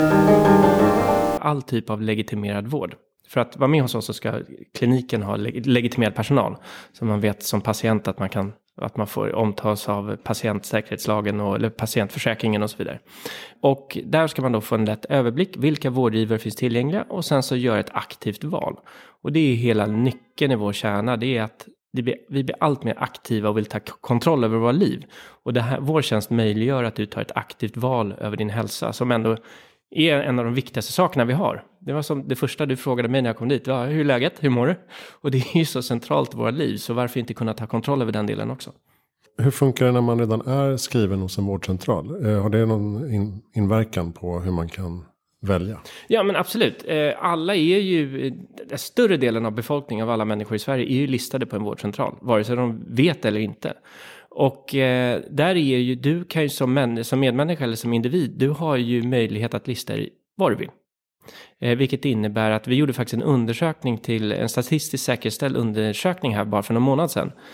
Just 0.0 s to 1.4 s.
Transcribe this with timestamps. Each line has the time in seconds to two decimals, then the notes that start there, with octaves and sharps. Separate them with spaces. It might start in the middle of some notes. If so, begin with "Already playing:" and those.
Already playing: D#3
0.10 G2
0.27 G#3
0.45 G2
0.62 F3 D4
0.79 G#2
0.85 C4
0.96 A#3 C4
1.08 D4